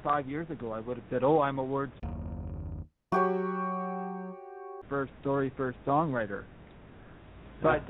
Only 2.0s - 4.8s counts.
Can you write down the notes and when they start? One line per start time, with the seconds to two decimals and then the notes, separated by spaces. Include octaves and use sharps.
2.03 F#1 D#2
3.12 F#3 F#4 G4 C#5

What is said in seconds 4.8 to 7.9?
first, story first songwriter." But